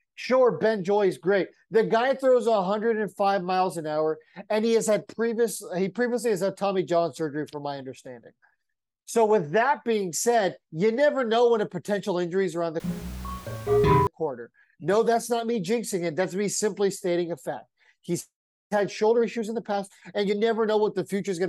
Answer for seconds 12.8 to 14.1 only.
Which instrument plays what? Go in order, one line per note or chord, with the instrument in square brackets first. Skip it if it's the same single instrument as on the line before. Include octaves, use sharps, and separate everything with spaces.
[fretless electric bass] F3 G#3
B1
[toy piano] C#6
[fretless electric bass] A2 [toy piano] C#5
[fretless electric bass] A#1 [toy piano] G#4 F5 D6
[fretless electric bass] F#2 [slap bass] C3 D#3 [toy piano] G4 B5 C6